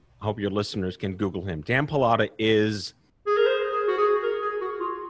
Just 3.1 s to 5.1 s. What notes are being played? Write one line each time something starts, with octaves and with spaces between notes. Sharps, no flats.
G#4
A#4
C5
G#4
F#4
G#4
A#4
G#4
F#4
F4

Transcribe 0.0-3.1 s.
I hope your listeners can Google him. Dan Pallotta is,